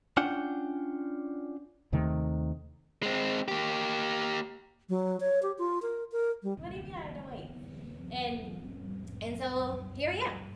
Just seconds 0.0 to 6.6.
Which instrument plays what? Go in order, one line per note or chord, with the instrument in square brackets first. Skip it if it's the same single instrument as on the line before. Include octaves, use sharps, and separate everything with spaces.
[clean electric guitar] C#4 D4 F4 F#5 G5
[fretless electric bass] D#2 C3 D#3 A3
[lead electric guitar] G#3 C4
A#3 G4
[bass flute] F#3
C#5
G4
F4
A#4
A#4
G3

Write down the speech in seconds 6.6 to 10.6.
What do you mean I have to wait? And and so here I am,